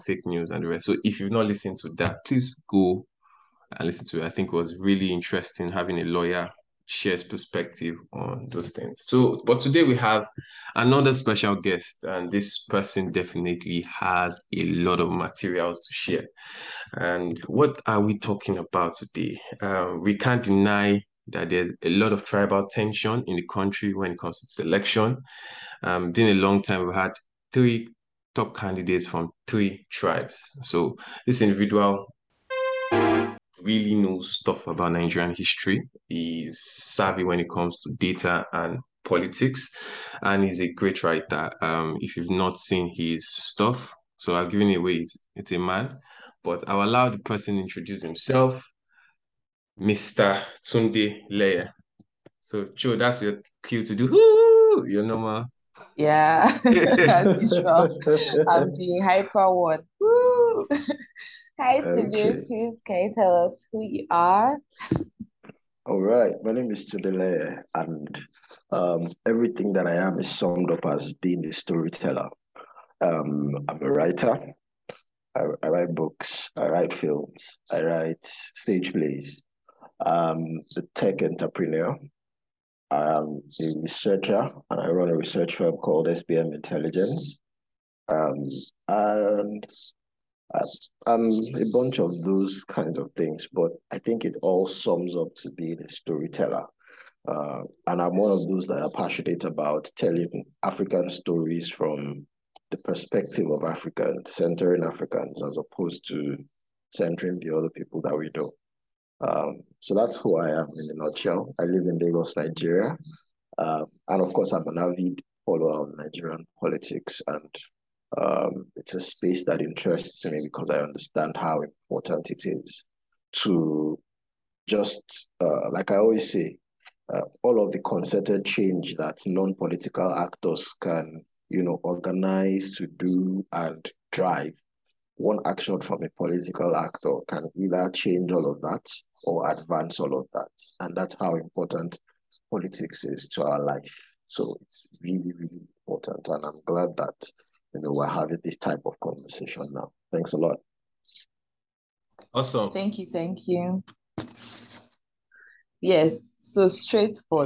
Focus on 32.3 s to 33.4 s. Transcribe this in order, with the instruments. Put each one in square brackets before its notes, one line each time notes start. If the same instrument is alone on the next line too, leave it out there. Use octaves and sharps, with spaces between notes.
[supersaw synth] C5
G#2 A#3 E4 F4 G4 G#5